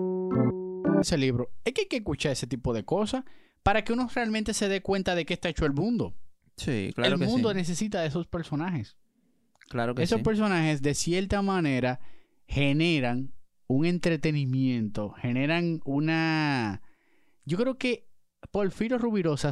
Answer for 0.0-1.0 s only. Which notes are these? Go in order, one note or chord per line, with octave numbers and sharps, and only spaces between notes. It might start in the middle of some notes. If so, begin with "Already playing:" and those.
Already playing: F#3
B2 A3 C4
E3 G3 D4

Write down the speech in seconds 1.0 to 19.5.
ese libro? Es que hay que escuchar ese tipo de cosas para que uno realmente se dé cuenta de qué está hecho el mundo. Sí, claro el que mundo sí. necesita de esos personajes. Claro que Esos sí. personajes, de cierta manera, generan un entretenimiento, generan una... Yo creo que Porfirio Rubirosa